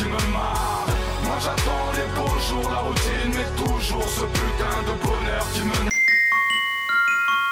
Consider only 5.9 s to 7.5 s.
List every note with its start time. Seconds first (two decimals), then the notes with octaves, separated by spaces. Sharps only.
5.91 C7
6.08 A#6
6.32 C#6
6.50 F#7
6.89 F6
7.08 D#7
7.28 C#6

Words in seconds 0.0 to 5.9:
me marquent. Moi j'attends les beaux jours, la routine, mais toujours ce putain de bonheur qui me